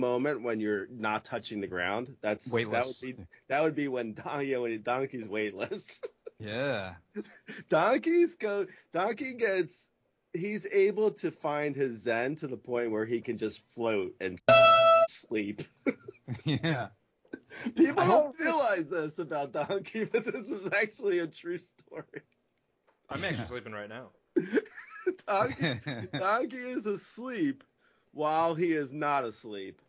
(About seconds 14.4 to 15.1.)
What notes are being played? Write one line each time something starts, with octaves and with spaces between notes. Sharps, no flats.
E5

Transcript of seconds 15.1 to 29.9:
sleep. Yeah. People I don't hope this- realize this about Donkey, but this is actually a true story. I'm actually sleeping right now. Donkey, Donkey is asleep while he is not asleep.